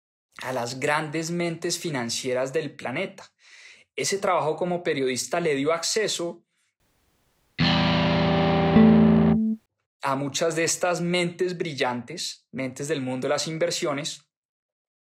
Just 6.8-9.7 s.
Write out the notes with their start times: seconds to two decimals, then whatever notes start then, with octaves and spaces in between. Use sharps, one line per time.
7.60 E2 G3
8.76 A3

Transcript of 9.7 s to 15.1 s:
a muchas de estas mentes brillantes, mentes del mundo de las inversiones,